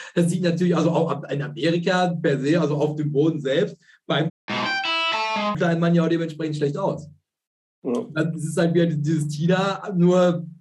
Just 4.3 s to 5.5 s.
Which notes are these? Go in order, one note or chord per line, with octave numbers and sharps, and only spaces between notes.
G#2 B2
G5
E4
E5 A5
G#3